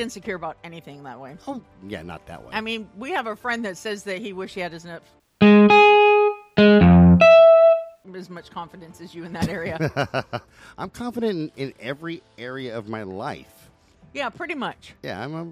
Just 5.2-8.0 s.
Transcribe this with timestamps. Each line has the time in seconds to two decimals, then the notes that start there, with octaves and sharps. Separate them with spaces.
5.42 G#3
5.70 G#4
6.58 G#3
6.81 F2
7.21 E5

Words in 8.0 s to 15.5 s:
as much confidence as you in that area. I'm confident in, in every area of my life. yeah, pretty much. Yeah, I'm